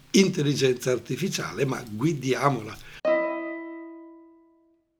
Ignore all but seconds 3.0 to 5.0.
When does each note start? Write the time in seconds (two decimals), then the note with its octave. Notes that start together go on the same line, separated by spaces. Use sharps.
3.05 E4 D#5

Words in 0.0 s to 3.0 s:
intelligenza artificiale, ma guidiamola,